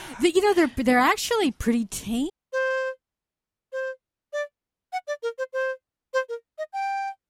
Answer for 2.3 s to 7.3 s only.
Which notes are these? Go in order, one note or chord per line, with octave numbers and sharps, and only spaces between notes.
C5
C5
D5
F#5
D5
A#4
C5
C5
C5
A#4
D#5
G5